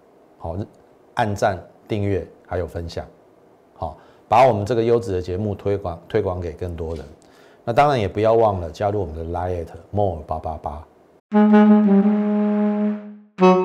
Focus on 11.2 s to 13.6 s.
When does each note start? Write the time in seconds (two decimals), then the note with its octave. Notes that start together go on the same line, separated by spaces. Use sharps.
11.34 G#3
11.51 G#3
11.69 G#3
11.86 G3
12.02 G#3
13.41 F#3